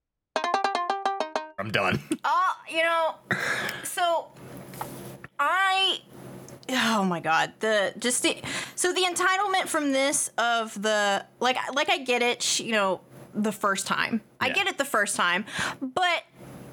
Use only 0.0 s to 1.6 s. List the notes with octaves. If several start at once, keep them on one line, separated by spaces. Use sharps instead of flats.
D#4
F4
G4
G4
F4
G4
G4
D#4
D#4